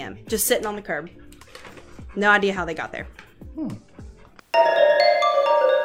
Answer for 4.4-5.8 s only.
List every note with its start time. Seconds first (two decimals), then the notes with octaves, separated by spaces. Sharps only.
4.54 E5 A#5
4.65 D#5
4.76 C#5 D5
4.90 D#5
5.00 F5
5.22 D6
5.34 C#5
5.46 D5 A#5
5.61 C5
5.69 C#5